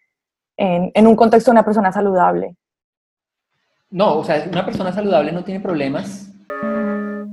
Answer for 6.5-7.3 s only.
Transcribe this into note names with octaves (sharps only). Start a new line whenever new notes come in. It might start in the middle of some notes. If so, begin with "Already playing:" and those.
Already playing: C#4 G#4 D5
A3
A3
G#3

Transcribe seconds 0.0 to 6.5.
en, en un contexto de una persona saludable. No, o sea, una persona saludable no tiene problemas,